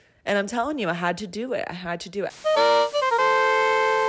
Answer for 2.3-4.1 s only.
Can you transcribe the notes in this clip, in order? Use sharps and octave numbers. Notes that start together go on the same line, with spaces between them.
D#5
A#4 D5
D5
C5
A#4
A4 C5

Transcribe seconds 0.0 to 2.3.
And I'm telling you, I had to do it. I had to do it.